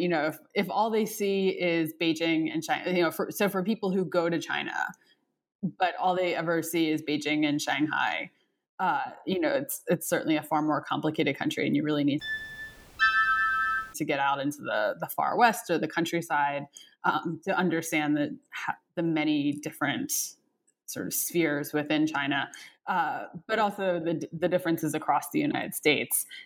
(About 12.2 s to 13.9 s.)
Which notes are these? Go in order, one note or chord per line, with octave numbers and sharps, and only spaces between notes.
A6
E6 G6 A6